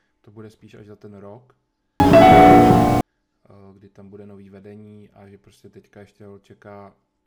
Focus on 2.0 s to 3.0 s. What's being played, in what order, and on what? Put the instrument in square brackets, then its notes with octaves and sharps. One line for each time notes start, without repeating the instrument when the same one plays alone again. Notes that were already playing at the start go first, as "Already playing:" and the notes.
Already playing: [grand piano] A#1 F#2 G#5
A#2 E5
F#5
A#1
A#2
A#2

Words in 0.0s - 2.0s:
to bude spíš až za ten rok,